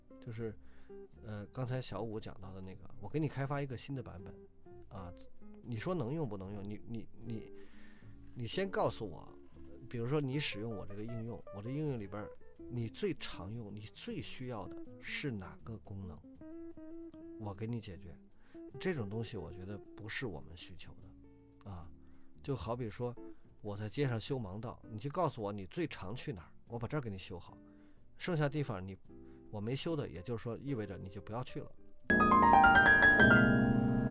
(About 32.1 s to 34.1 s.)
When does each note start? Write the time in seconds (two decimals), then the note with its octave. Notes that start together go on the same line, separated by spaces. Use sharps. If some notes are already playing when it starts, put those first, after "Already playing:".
Already playing: A#1 A#2 G#3 G#6
32.20 D#6
32.31 C6
32.42 A#5
32.53 G5
32.64 F6
32.75 G6
32.86 G#6
33.02 G#6
33.19 C2 A#2 G#3 G6
33.30 F6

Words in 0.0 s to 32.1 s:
就是。呃，刚才小五讲到的那个，我给你开发一个新的版本，啊，你说能用不能用？你你你，你你先告诉我，比如说你使用我这个应用，我这应用里边，你最常用、你最需要的是哪个功能？我给你解决。这种东西我觉得不是我们需求的，啊，就好比说我在街上修盲道，你就告诉我你最常去哪儿，我把这儿给你修好，剩下地方你。我没修的，也就是说，意味着你就不要去了。